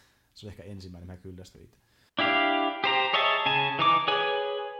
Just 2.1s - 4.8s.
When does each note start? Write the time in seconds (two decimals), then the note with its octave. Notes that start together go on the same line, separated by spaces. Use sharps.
2.19 D4 E4 G4 F5
2.84 G4 C5 A#5
3.13 G#4 C#5 D#5 E5 A5
3.46 C#3 G#5 A5
3.79 E3 D#4 D6
4.08 G#4 B4 C#5 G#5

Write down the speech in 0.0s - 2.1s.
se oli ehkä ensimmäinen, mä kyllästyin itse.